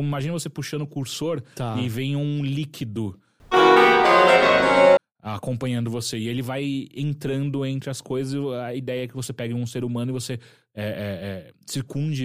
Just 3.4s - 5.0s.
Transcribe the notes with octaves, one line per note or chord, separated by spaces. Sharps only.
C#3 E3 A#3 F#4
A#3 B3 G4
F3 F#3 G#3 F4 F#4
F3 C4 C5 E5
D#2 C3 F#3 C#5 D#5 F#5
F#3 C4 C#4